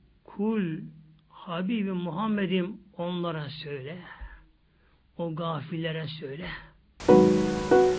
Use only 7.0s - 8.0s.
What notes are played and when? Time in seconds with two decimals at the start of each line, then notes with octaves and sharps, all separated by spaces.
7.08 G#2 D#3 F#3 F#4 B4
7.71 F#4 B4